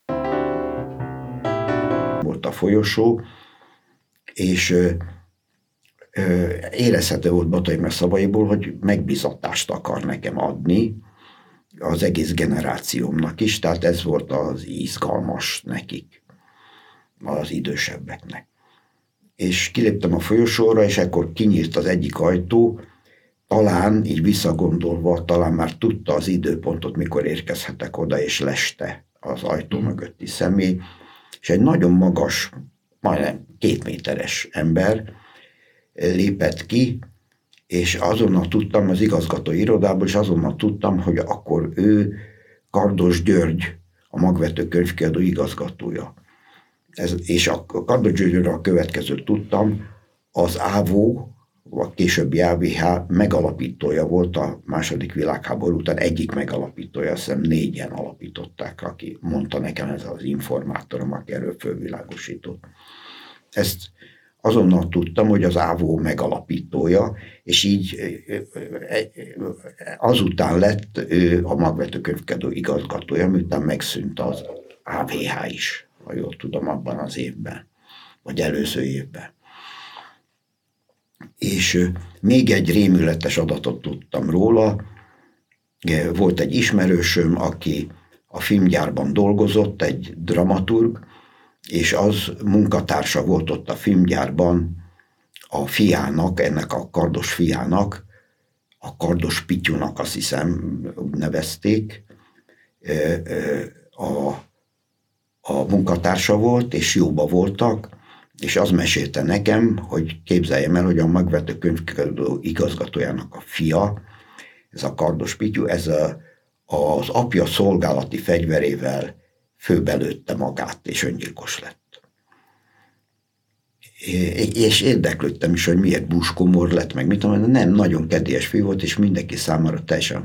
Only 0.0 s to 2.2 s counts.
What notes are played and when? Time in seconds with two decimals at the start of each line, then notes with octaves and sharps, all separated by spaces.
0.09 D2 C4 E4
0.24 G4
0.32 D2 D4 F#4
0.55 D2
0.77 C2
1.00 C2
1.23 B2
1.45 A2 E4 G4
1.68 B1 D4 F#4
1.83 D4
1.91 E3 C4 E4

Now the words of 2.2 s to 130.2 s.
volt a folyosó, és érezhető volt Bataimre szavaiból, hogy megbizatást akar nekem adni az egész generációmnak is, tehát ez volt az izgalmas nekik, az idősebbeknek. És kiléptem a folyosóra, és ekkor kinyílt az egyik ajtó, talán így visszagondolva, talán már tudta az időpontot, mikor érkezhetek oda, és leste az ajtó mögötti személy, és egy nagyon magas, majdnem két méteres ember lépett ki, és azonnal tudtam az igazgató irodából, és azonnal tudtam, hogy akkor ő Kardos György, a magvető könyvkiadó igazgatója. Ez, és a Kardos Györgyről a következőt tudtam, az ÁVÓ, a későbbi AVH megalapítója volt a második világháború után, egyik megalapítója, azt hiszem négyen alapították, aki mondta nekem ez az informátorom, aki erről fölvilágosított. Ezt azonnal tudtam, hogy az ÁVÓ megalapítója, és így azután lett ő a magvetőkönyvkedő igazgatója, miután megszűnt az AVH is, ha jól tudom, abban az évben, vagy előző évben és még egy rémületes adatot tudtam róla. Volt egy ismerősöm, aki a filmgyárban dolgozott, egy dramaturg, és az munkatársa volt ott a filmgyárban a fiának, ennek a kardos fiának, a kardos pityunak azt hiszem úgy nevezték, a, a munkatársa volt, és jóba voltak, és az mesélte nekem, hogy képzeljem el, hogy a magvető könyvkiadó igazgatójának a fia, ez a Kardos Pityu, ez a, az apja szolgálati fegyverével főbelőtte magát, és öngyilkos lett. És érdeklődtem is, hogy miért buskomor lett, meg mit tudom, nem, nagyon kedélyes fiú volt, és mindenki számára teljesen